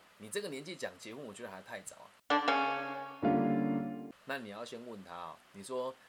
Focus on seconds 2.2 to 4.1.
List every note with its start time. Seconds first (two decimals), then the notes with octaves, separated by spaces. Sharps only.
2.30 D3 D4
2.48 C#3 C#4
3.22 D3 G3 A#3 C#4 F4